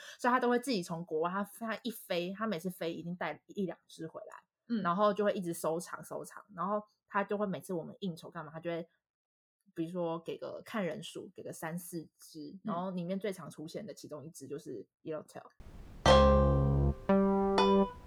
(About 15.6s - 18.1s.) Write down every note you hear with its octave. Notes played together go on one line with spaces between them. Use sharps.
C#2 G4 C5 G#5
G3
B4